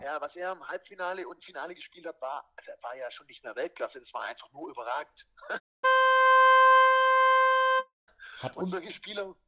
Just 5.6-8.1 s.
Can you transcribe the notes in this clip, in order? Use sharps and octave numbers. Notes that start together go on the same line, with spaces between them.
C5 C6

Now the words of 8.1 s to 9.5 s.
Hat und solche Spieler.